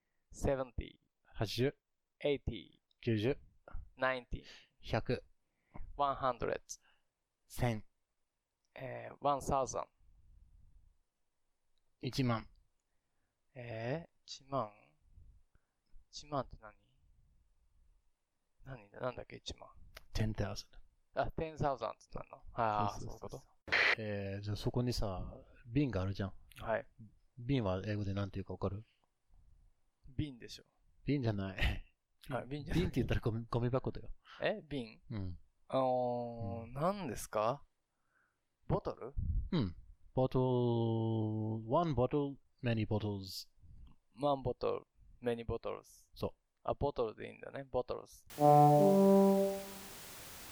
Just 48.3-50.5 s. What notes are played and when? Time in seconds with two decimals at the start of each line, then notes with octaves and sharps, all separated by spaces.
48.40 D3
48.79 G3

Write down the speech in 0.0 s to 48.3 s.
70, 80? 80, 90? 90, 100? 100, 1000? えー、1000、1万? えー、1万 ?1 万って何？何だ？なんだっけ ?1 万。10,000. あ、10,000って言ったの？ああ、そそうういううことえー、じゃあそこにさ、瓶があるじゃん。はい。瓶は英語でなんていうかわかる？瓶でしょ。瓶じゃない。あ、瓶じゃない瓶って言ったらゴミゴミ箱だよ。え瓶？うん。あのー、何ですか？ボトルうん。bottle, one bottle, many bottles. ?one bottle, many bottles. そう。あ、ボトルでいいんだね。bottles.